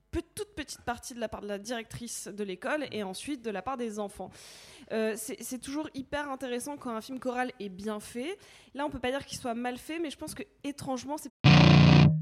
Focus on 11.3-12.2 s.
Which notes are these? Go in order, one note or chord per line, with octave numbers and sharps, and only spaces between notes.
F2 D3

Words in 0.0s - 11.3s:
toute petite partie de la part de la directrice de l'école et ensuite de la part des enfants. Euh, c'est toujours hyper intéressant quand un film choral est bien fait. Là, on peut pas dire qu'il soit mal fait, mais je pense que étrangement, c'est